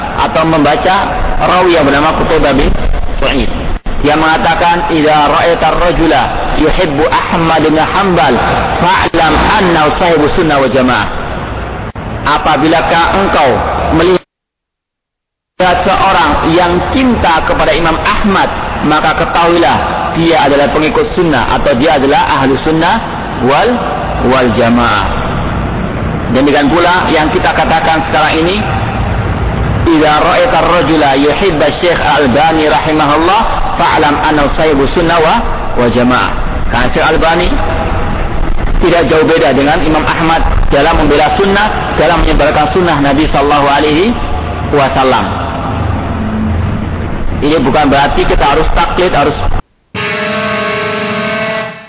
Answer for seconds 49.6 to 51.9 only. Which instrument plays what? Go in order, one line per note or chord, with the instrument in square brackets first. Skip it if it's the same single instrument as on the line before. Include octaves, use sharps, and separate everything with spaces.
[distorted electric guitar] G#3 A3